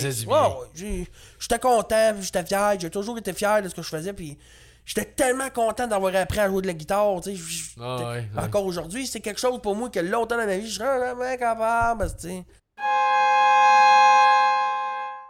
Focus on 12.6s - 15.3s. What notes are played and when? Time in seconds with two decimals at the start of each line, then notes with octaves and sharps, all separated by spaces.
12.81 C5 G#5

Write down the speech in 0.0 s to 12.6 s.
faisait du Ouais, bien. ouais, j'ai- J'étais content, j'étais fier, j'ai toujours été fier de ce que je faisais, puis j'étais tellement content d'avoir appris à jouer de la guitare, tu sais. Ah, ouais, ouais. Encore aujourd'hui, c'est quelque chose pour moi que longtemps dans ma vie, je serais jamais capable, tu sais,